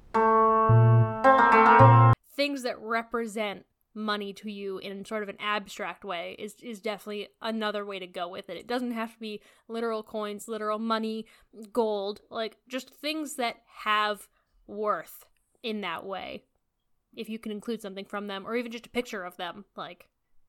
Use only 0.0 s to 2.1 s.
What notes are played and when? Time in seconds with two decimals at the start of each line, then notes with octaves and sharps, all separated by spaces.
0.14 A3
0.69 A#2
1.24 C4
1.38 A#3
1.52 A3
1.66 A#3
1.79 A#2 C4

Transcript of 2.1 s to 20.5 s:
Things that represent money to you in sort of an abstract way is is definitely another way to go with it. It doesn't have to be literal coins, literal money, gold, like just things that have worth in that way. if you can include something from them or even just a picture of them, like